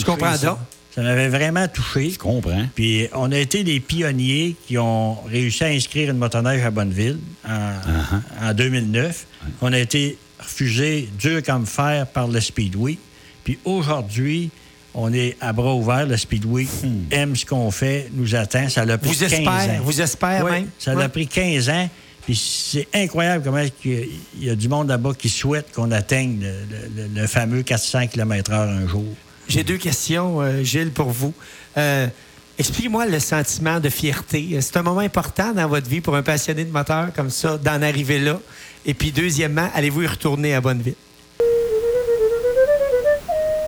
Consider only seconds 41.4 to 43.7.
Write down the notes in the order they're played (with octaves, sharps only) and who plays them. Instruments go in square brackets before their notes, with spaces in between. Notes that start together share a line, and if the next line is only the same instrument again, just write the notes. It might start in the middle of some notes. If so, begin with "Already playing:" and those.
Already playing: [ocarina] A#4
A4
A#4
B4
A#4
A4
A#4
B4
C5
D5
C#5
B4
D5
F5
D#5